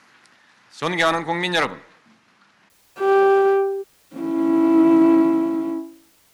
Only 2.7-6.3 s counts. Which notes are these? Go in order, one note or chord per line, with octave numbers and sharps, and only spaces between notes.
G4
C#4 E4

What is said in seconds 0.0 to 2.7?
존경하는 국민 여러분,